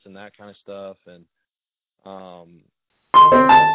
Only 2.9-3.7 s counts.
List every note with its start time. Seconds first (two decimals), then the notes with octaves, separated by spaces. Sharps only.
3.14 C6
3.32 C4
3.49 A5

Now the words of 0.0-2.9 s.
and that kind of stuff and um